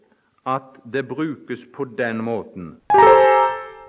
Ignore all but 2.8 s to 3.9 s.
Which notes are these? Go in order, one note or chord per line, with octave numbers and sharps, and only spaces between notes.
G4 A4 C5 G#5 A#5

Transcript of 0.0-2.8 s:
at det brukes på den måten.